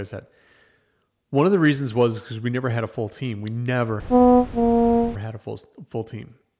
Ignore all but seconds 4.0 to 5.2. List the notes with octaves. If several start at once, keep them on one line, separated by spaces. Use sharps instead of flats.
B3
A#3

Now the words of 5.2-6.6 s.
had a full full team.